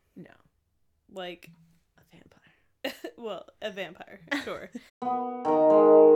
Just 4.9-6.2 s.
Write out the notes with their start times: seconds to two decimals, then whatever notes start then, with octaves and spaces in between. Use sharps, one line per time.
5.02 B3
5.45 D#3 A#4 A#5
5.70 G#3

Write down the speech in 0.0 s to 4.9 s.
No, Like a vampire. well, a vampire, sure.